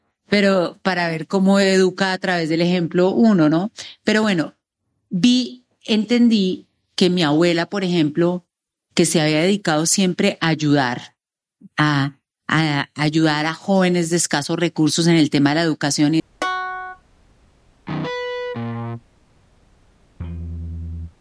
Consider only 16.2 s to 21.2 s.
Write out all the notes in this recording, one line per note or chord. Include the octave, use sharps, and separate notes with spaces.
F#4
F#2 D#3
B4
A#2
E2 F3